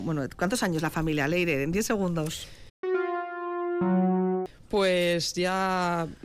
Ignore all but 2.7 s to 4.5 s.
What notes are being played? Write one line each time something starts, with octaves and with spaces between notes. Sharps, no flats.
F#4
F4
F#3